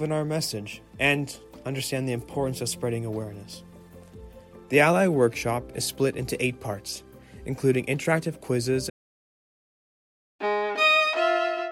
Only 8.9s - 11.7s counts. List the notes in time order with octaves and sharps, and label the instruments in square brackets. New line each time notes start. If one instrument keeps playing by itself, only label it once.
[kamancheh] G#3
D#5 D#6
F4 E5